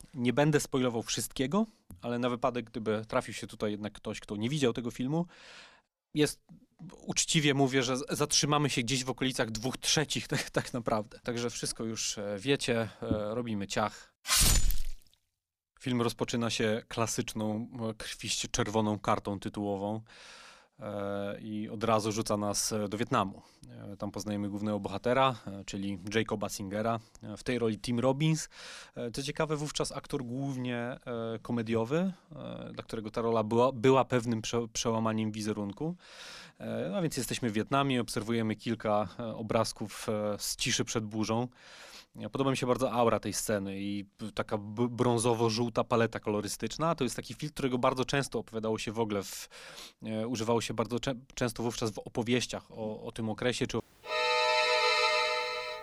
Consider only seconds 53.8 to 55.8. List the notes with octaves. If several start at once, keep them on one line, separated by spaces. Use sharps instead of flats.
A4 B4 D#5 E6 C7 D7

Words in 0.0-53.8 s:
Nie będę spoilował wszystkiego, ale na wypadek, gdyby trafił się tutaj jednak ktoś, kto nie widział tego filmu, jest uczciwie mówię, że zatrzymamy się gdzieś w okolicach dwóch trzecich tak, tak naprawdę. Także wszystko już e, wiecie, e, robimy ciach. Film rozpoczyna się klasyczną, e, krwiście czerwoną kartą tytułową. E, i od razu rzuca nas e, do Wietnamu. E, tam poznajemy głównego bohatera, czyli Jacoba Singera. W tej roli Tim Robbins. Co ciekawe, wówczas aktor głównie komediowy, dla którego ta rola była, była pewnym prze, przełamaniem wizerunku. No więc jesteśmy w Wietnamie, obserwujemy kilka obrazków z ciszy przed burzą. Podoba mi się bardzo aura tej sceny i taka brązowo-żółta paleta kolorystyczna. To jest taki film, którego bardzo często opowiadało się w ogóle, w, e, używało się bardzo cze często wówczas w opowieściach o, o tym okresie czy o